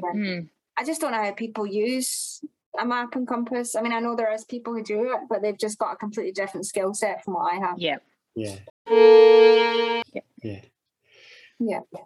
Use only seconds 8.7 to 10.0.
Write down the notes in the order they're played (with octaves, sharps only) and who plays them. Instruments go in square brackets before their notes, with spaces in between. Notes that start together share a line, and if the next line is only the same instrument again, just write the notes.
[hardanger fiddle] A#3 [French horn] A4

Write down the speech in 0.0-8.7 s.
Mm, and mm. I just don't know how people use a map and compass. I mean, I know there is people who do it, but they've just got a completely different skill set from what I have. Yeah. Yeah.